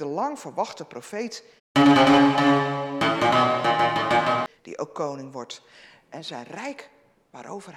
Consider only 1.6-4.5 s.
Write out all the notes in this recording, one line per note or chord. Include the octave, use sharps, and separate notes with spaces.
C#3
C#3
C3
C#3
C#3
A2
A#2
B2
A#2
A#2
A2
A#2
B2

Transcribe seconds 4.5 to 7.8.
die ook koning wordt. En zijn rijk, waarover